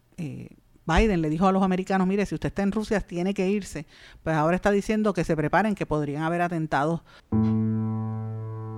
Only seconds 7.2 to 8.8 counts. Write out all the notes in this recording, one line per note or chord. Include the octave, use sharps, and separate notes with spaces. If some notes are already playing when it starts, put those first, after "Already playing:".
A2